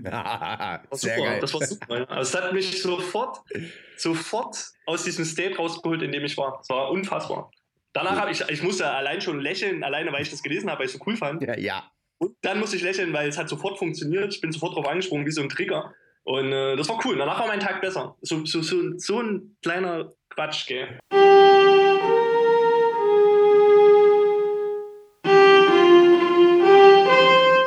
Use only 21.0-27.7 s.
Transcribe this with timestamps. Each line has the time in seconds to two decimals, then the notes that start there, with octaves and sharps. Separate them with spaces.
21.13 G4
22.04 A#4
22.96 G#4
25.26 G4
25.71 F4
26.18 F4
26.63 G4
27.09 C5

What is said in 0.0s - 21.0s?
Sehr super, geil. Das war super. Also es hat mich sofort, sofort aus diesem State rausgeholt, in dem ich war. Es war unfassbar. Danach habe ich, ich musste allein schon lächeln, alleine weil ich das gelesen habe, weil ich es so cool fand. Ja, ja. Und dann musste ich lächeln, weil es hat sofort funktioniert. Ich bin sofort drauf angesprungen, wie so ein Trigger. Und äh, das war cool. Danach war mein Tag besser. So, so, so, so ein kleiner Quatsch, gell?